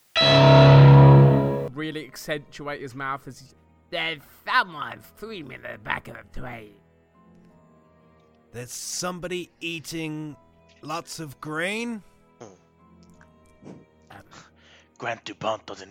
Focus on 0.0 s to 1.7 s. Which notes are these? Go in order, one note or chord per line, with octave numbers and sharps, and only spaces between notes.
C#2 E5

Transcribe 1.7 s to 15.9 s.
really accentuate his mouth as he, There's someone screaming in the back of the train. There's somebody eating lots of grain. Um, Grant Dupont doesn't